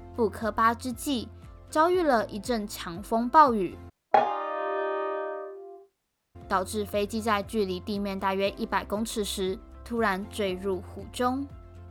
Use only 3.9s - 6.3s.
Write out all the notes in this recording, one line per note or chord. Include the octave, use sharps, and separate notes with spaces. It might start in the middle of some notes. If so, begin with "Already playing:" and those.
D#4 F4 G4 D5 G#5